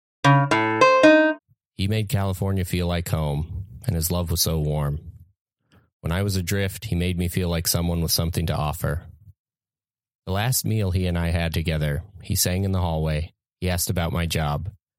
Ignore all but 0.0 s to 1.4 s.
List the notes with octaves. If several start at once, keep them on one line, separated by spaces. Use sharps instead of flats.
C#3
A2
C5
D#4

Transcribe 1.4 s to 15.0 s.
He made California feel like home, and his love was so warm. When I was adrift, he made me feel like someone with something to offer. The last meal he and I had together, he sang in the hallway, he asked about my job,